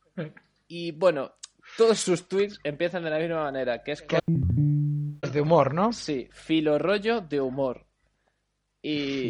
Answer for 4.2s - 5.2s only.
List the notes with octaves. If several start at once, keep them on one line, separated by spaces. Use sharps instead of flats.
E3
C3
F2
A#2
D3